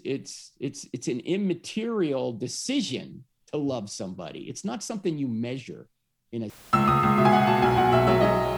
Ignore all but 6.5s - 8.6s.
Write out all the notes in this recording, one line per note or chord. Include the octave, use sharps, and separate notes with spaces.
C#2 E6
C#2 D#6
C#2
B2 E5
G#5
B2 F#5
B2 A5
B1 G#5
B1 F#5
B1 E5
F#3 E5
F#3 D#5